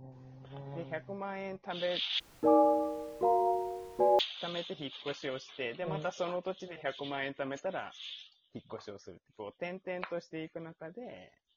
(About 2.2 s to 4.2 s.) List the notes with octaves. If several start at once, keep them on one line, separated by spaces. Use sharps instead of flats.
D#4 A#4 D5 G#5 D6
F#4 A#4 F5 A#5
F#4 B4 D5 G#5